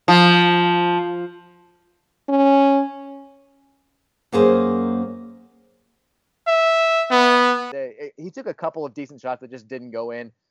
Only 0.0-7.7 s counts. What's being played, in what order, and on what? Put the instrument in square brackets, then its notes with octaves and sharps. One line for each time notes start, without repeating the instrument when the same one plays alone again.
[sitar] F3
[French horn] C#4
[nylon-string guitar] F#2 A#3 G#4 C5
[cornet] E5
B3